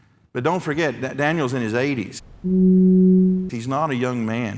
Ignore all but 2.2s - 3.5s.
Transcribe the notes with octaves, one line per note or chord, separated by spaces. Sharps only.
F#3